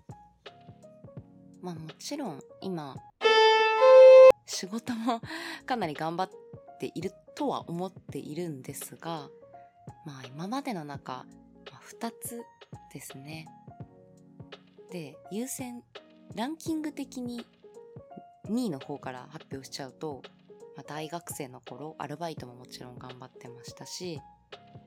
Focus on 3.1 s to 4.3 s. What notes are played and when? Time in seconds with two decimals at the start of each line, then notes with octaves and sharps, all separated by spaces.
3.22 A4
3.78 C5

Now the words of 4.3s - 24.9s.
仕事もかなり頑張っているとは思っているんですが、まあ今までの中、まあ、2つ ですね。で、優先、ランキング的に 2位の方から発表しちゃうと、まあ、大学生の頃、アルバイトももちろん頑張ってましたし、